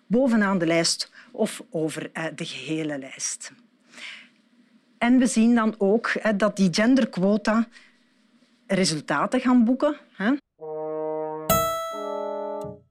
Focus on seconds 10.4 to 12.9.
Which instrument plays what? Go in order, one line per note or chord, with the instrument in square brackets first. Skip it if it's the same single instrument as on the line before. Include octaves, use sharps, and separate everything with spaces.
[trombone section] D#3
[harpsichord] E5
[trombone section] G#3 D4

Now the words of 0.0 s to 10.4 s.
bovenaan de lijst of over eh, de gehele lijst. En we zien dan ook dat die genderquota resultaten gaan boeken.